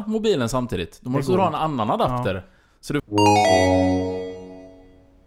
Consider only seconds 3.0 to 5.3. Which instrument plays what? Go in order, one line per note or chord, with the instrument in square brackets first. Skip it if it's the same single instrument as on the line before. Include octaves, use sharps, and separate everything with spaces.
[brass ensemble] G#2
[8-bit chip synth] A#5
G#5
F#5
[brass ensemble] F#2 [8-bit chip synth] E5